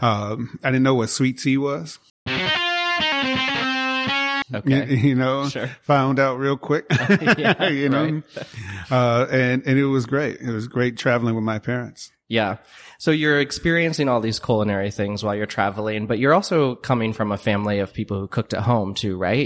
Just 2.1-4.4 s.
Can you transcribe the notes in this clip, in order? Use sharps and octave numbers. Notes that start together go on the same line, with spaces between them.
C3
F#3
D#4
F4
D#4
C#4
C4
C4
C#4
A#3
C4
C#4